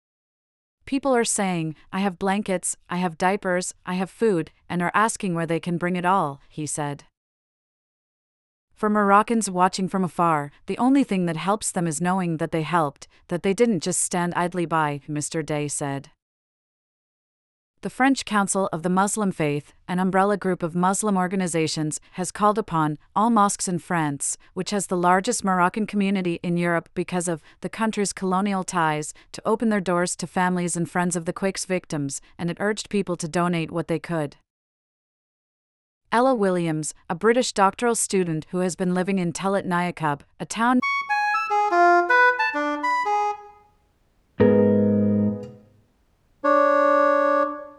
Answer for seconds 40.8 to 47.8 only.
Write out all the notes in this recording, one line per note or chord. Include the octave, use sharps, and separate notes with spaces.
C#6
G#5
E6
G#4
F4
B4
A5
D4
B5
G#4
G#2 B3 G#4 A#4
D4 C#5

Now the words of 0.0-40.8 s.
People are saying, I have blankets, I have diapers, I have food, and are asking where they can bring it all, he said. For Moroccans watching from afar, the only thing that helps them is knowing that they helped, that they didn't just stand idly by, Mr. Day said. The French Council of the Muslim Faith, an umbrella group of Muslim organizations, has called upon all mosques in France, which has the largest Moroccan community in Europe because of the country's colonial ties, to open their doors to families and friends of the quake's victims, and it urged people to donate what they could. Ella Williams, a British doctoral student who has been living in Talat N'Yaaqoub, a town